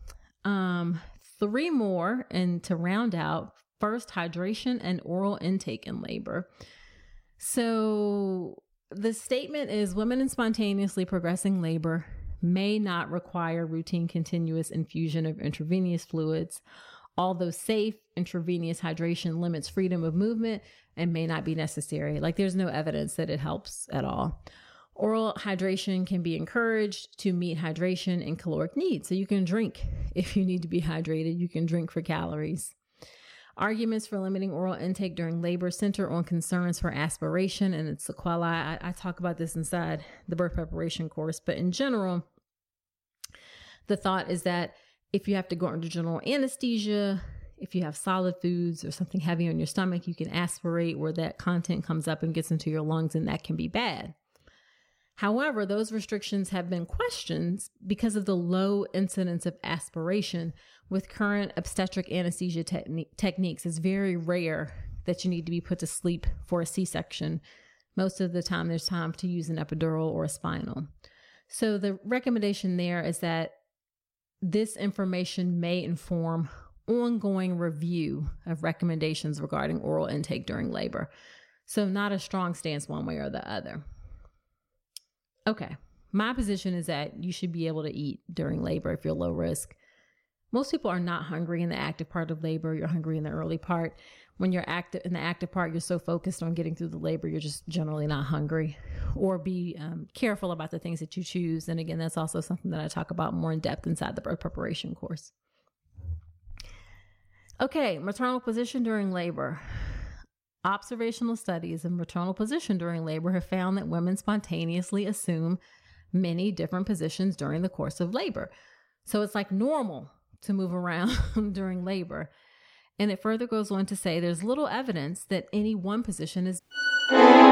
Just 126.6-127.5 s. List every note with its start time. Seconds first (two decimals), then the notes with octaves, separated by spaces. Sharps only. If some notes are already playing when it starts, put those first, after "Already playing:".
126.75 F#6
127.14 B3 C4 D4 E4 G#4 A4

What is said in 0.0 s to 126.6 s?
Um, three more, and to round out, first hydration and oral intake in labor. So the statement is women in spontaneously progressing labor may not require routine continuous infusion of intravenous fluids. Although safe, intravenous hydration limits freedom of movement and may not be necessary. Like there's no evidence that it helps at all. Oral hydration can be encouraged to meet hydration and caloric needs. So you can drink if you need to be hydrated, you can drink for calories. Arguments for limiting oral intake during labor center on concerns for aspiration and its sequelae. I, I talk about this inside the birth preparation course, but in general, the thought is that if you have to go under general anesthesia, if you have solid foods or something heavy on your stomach, you can aspirate where that content comes up and gets into your lungs, and that can be bad. However, those restrictions have been questioned because of the low incidence of aspiration with current obstetric anesthesia techni- techniques. It's very rare that you need to be put to sleep for a C section. Most of the time, there's time to use an epidural or a spinal. So, the recommendation there is that this information may inform ongoing review of recommendations regarding oral intake during labor. So, not a strong stance one way or the other. Okay. My position is that you should be able to eat during labor if you're low risk. Most people are not hungry in the active part of labor. You're hungry in the early part. When you're active in the active part, you're so focused on getting through the labor, you're just generally not hungry. Or be um, careful about the things that you choose. And again, that's also something that I talk about more in depth inside the birth preparation course. Okay, maternal position during labor. Observational studies of maternal position during labor have found that women spontaneously assume many different positions during the course of labor. So it's like normal to move around during labor. And it further goes on to say there's little evidence that any one position is